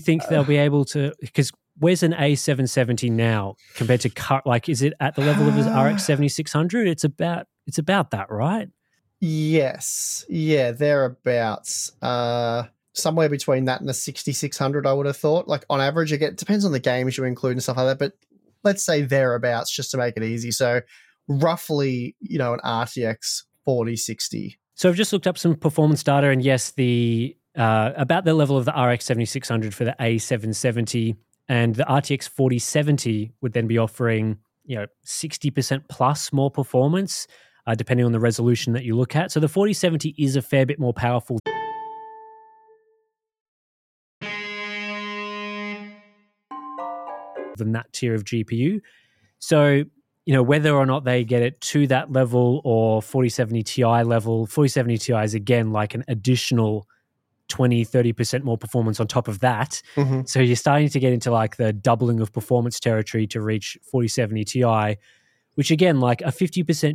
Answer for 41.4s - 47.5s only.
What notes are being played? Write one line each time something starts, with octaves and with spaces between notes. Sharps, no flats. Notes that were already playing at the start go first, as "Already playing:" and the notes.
A4
G#3 G#4
D4 G5 C6
C5 F5 A#5 B5 D6
D5 G5 G#5 B5
D4 F#4 G4 A4 C5 D5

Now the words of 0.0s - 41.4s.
think they'll be able to because where's an A770 now compared to cut like is it at the level of an RX 7600? It's about it's about that, right? Yes. Yeah, thereabouts. Uh somewhere between that and the 6600 i would have thought like on average again, it depends on the games you include and stuff like that but let's say thereabouts just to make it easy so roughly you know an rtx 4060 so i've just looked up some performance data and yes the uh, about the level of the rx 7600 for the a770 and the rtx 4070 would then be offering you know 60% plus more performance uh, depending on the resolution that you look at. So the 4070 is a fair bit more powerful